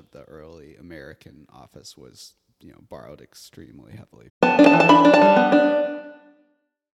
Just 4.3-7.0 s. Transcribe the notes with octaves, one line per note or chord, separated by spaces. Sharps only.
B3 A5
D4
A5
E3
A5
D4 B5
D4
A5
G3
B3
D4